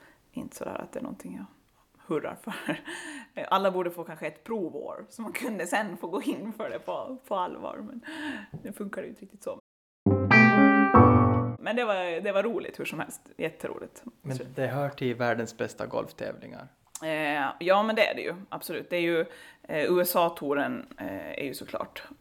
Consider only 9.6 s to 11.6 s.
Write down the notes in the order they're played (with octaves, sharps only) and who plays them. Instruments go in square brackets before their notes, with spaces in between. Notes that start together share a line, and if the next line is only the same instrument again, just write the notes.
[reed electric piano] G2 C4
[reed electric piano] B2 A3 [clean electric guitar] G4
[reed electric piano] G#3 C#4
[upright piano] G1 C#6 E6 [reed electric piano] A#2 B3